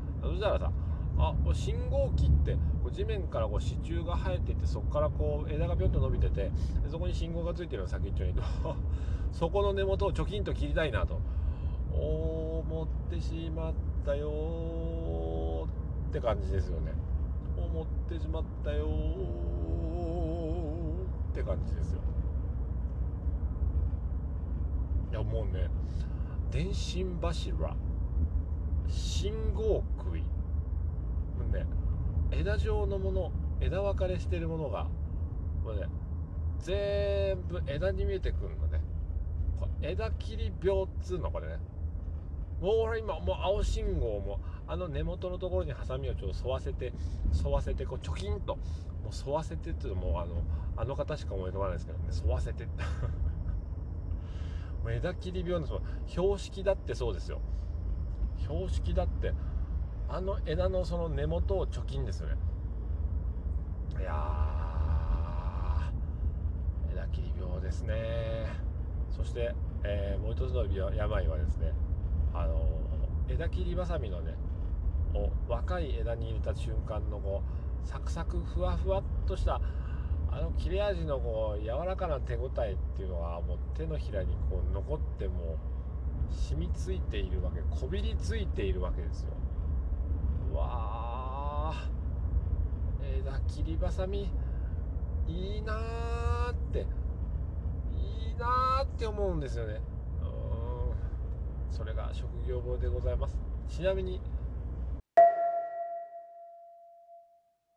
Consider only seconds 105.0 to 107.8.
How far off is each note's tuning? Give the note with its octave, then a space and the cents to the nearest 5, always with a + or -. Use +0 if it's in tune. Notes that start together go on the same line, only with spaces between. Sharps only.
F5 -40